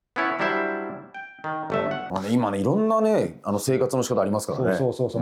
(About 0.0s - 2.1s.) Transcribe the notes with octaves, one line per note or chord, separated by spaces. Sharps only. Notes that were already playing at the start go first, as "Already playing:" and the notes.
B3 C#4 E4 C#5
F#3 G3 D4 E4 C5 E5
G5
D#3
G1 A3 E5
F#5